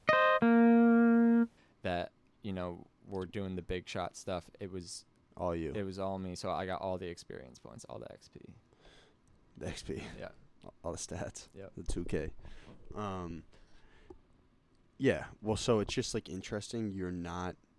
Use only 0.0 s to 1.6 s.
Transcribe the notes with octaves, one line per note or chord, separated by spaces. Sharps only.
C5 D#5
A#3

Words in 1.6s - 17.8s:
that you know were doing the big shot stuff it was all you. it was all me so i got all the experience points all the xp the XP. yeah all the stats. Yep. The 2K. Um Yeah, well so it's just like interesting you're not